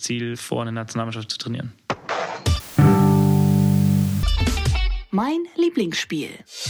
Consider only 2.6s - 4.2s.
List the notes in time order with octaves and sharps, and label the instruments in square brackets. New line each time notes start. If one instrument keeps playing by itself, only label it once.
[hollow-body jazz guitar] G2 D3